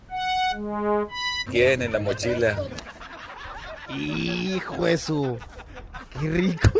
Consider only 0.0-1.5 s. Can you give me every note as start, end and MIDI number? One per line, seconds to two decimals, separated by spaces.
0.11 0.52 78
0.52 1.03 56
1.10 1.41 83